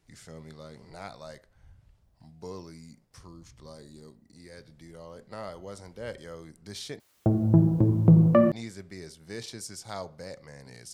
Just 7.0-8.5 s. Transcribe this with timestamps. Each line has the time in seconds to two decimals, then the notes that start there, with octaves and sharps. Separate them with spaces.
7.26 A2
7.54 E3
7.81 A2
8.08 E3
8.34 A#2 D5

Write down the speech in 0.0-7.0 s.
you feel me? Like not like bully proofed like yo he had to do all that. Nah, it wasn't that, yo. This shit